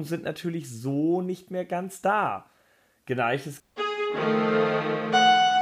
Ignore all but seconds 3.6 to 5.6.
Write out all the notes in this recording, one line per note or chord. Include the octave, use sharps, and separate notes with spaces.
G#4
D#3 F3 A3
F#5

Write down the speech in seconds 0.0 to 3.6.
sind natürlich so nicht mehr ganz da. Gleiches